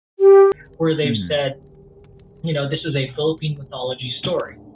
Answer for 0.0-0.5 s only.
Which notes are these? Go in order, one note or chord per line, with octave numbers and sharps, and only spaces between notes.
G4